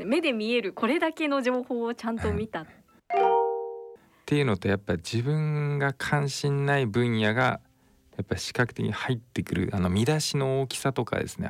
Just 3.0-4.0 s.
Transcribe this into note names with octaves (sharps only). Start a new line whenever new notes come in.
G4 A#4 F5 G5 A#5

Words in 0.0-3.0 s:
目で見えるこれだけの情報をちゃんと見た、はい、っ